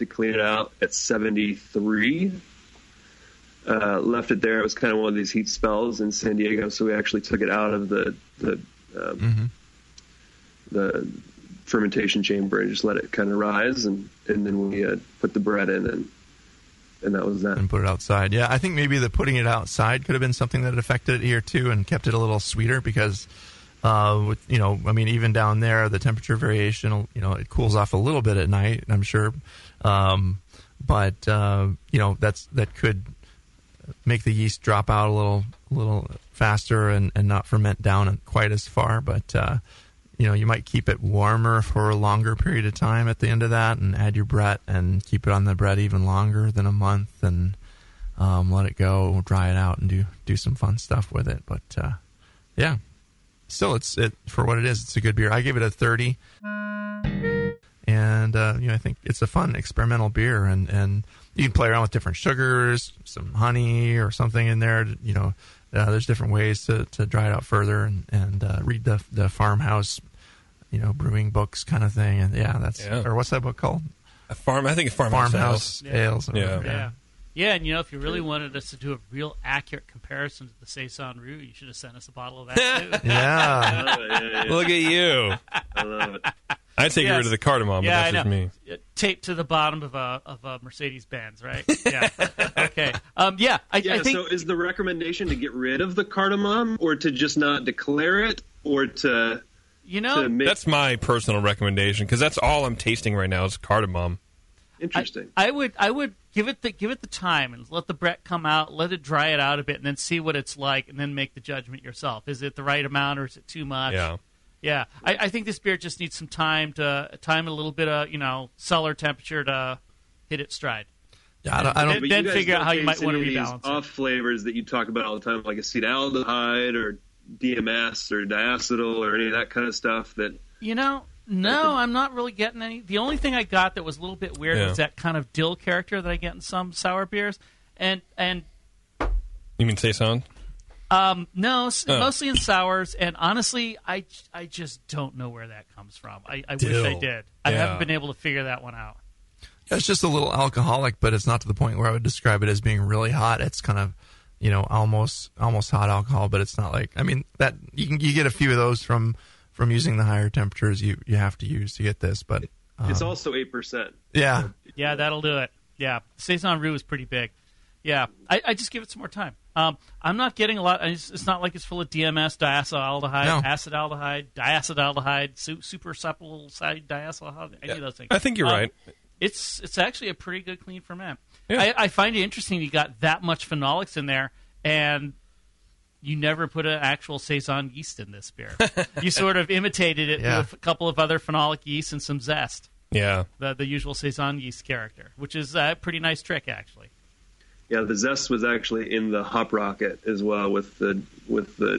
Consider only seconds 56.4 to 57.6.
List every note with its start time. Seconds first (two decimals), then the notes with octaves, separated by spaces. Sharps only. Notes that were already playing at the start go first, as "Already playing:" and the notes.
56.43 G#3
57.04 F#1 D#3 G3
57.23 A#4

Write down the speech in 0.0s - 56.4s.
to clean it out at 73 uh, left it there. It was kind of one of these heat spells in San Diego, so we actually took it out of the the um, the fermentation chamber and just let it kind of rise, and and then we uh, put the Brett in, and and that was that. and put it outside. Yeah, I think maybe the putting it outside could have been something that affected it here too and kept it a little sweeter because, uh, with you know, I mean, even down there, the temperature variation, you know, it cools off a little bit at night. I'm sure, um, but uh, you know, that's that could make the yeast drop out a little, a little faster and, and not ferment down quite as far. But uh, you know, you might keep it warmer for a longer period of time at the end of that, and add your Brett and keep it on the Brett even longer than a month, and um, let it go, dry it out, and do do some fun stuff with it. But uh, yeah, still, it's it for what it is. It's a good beer. I gave it a thirty,